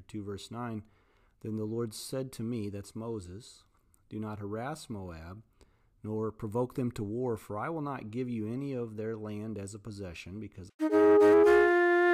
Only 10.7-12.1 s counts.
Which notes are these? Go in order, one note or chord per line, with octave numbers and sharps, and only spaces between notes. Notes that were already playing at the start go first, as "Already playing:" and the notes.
D#4
D#4 G#4
D#4
E4
F4